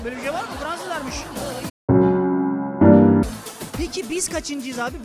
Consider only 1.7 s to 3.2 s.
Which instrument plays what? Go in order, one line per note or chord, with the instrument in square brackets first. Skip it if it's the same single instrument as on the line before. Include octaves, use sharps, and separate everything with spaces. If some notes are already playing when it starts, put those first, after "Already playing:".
[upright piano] C#2 C#3 F#3
G2 E3 G3 A#3 D4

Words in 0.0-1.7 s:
Böyle bir şey var mı? Fransızlarmış.